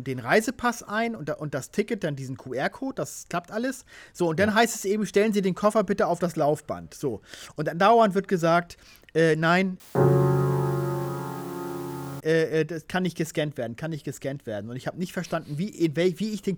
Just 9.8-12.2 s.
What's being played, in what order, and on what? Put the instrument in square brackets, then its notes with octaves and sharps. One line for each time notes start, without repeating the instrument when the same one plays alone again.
[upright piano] F2 C#3 F#3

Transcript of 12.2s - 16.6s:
äh, äh, das kann nicht gescannt werden, kann nicht gescannt werden. Und ich habe nicht verstanden, wie, in wel, wie ich den